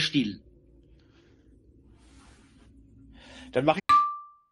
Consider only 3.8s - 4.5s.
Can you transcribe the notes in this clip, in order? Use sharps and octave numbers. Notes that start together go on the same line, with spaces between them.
D6